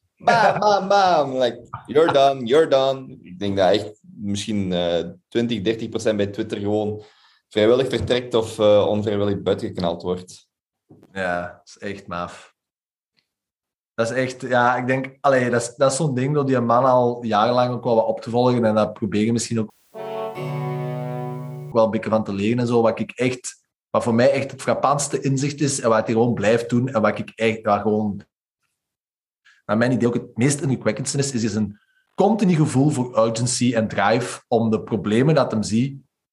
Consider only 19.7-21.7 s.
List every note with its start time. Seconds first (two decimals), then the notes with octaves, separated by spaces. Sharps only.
19.95 C#3 F#3 A3
20.35 B2 D3 F#3